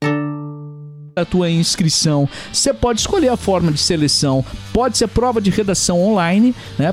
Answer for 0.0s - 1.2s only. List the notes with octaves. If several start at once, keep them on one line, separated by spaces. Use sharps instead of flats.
D3 D4 A4 A#5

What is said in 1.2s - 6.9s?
a tua inscrição. Você pode escolher a forma de seleção. Pode ser prova de redação online, né?